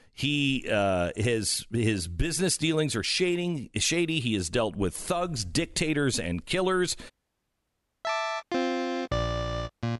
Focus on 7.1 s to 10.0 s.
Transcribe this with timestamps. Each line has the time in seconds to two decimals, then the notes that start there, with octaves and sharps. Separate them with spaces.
8.05 E5 A5 D6
8.52 C4 F4
9.11 A#1 D5
9.83 A#2